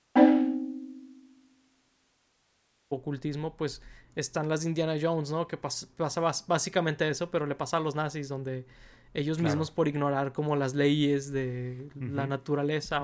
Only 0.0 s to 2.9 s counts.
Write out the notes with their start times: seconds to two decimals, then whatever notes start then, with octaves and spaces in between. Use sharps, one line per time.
0.16 B3 C4 D#4 C5 D5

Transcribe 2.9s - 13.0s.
ocultismo, pues están las Indiana Jones, ¿no? Que pasa, básicamente eso, pero le pasa a los nazis, donde ellos mismos por ignorar como las leyes de la naturaleza